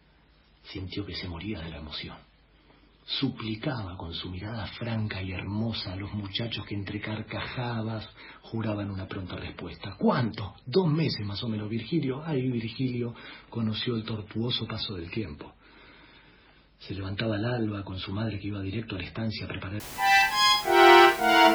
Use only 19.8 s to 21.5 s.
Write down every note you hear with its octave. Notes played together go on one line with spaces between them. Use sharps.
G5 A5 B5
G#5 C6 G#6
F4 G4 A#4 E5 F#5 G5
A3 E4 A#4 F5 F#5